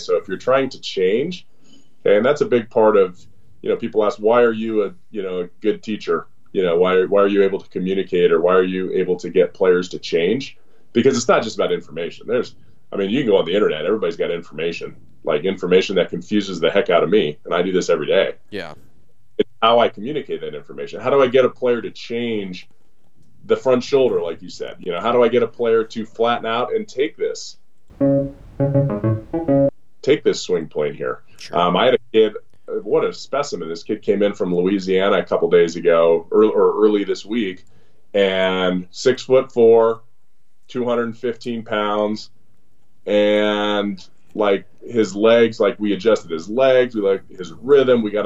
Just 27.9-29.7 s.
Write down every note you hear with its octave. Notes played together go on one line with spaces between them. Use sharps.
C#3
C#3
C#3
G#2
A2
E3
C#3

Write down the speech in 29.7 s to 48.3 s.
take this swing plane here? Sure. Um, I had a kid. What a specimen! This kid came in from Louisiana a couple days ago, or early this week, and six foot four, two hundred and fifteen pounds, and like his legs, like we adjusted his legs, we like his rhythm, we got